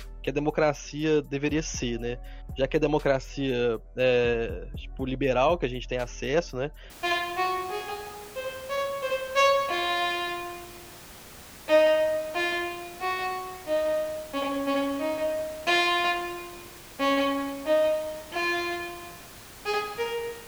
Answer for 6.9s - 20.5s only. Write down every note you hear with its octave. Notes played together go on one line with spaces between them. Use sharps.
F4
F#4
G#4
C5
C#5
C5
C#5
F4
D#4
F4
F#4
D#4
C#4
C#4
D#4
F4
C#4
D#4
F4
G#4
A#4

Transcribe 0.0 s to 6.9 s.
que a democracia deveria ser, né? Já que a democracia é tipo liberal, que a gente tem acesso, né?